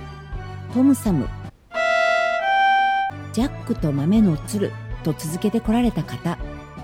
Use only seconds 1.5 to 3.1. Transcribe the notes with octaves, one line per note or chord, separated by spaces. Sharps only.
E5 F5
G5